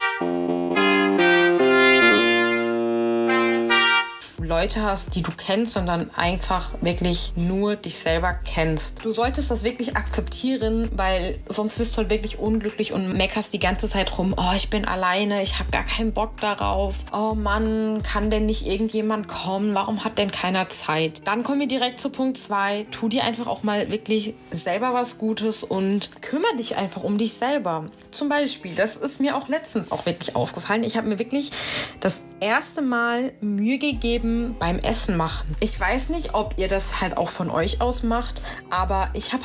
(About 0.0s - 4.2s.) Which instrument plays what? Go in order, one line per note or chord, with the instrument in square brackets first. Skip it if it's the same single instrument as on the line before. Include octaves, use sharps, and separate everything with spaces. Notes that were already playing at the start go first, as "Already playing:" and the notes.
Already playing: [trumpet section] G4 A#4
[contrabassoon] F2
F2
F2
[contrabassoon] G2 [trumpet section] F4 G#4
[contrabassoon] F3 [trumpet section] D#4 G4
[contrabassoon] C3 [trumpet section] F4
[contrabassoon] A#2
G#2
A#2
[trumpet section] C4
G4 A#4